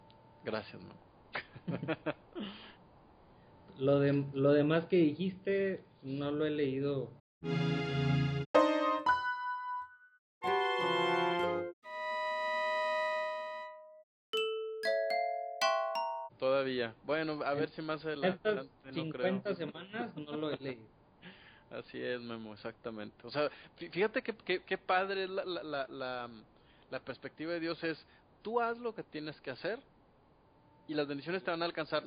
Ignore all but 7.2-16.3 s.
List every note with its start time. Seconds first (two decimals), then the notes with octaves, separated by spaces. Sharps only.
7.41 E2 C#3 G#4 F5
8.54 D4 D#4 C5 D5 D#5
9.06 B5 F#6
10.44 F#4 G4 B4 C#5 F#5 A5 C6
10.80 C#3 E3 F3 E4
11.39 G2 F4 G#4 A4 C5
11.89 D#5 B5
14.33 A4 E7
14.83 C#5 E5 G#6
15.10 F5
15.61 E5 G5 C6 C#6 F#6 E7
15.95 A#5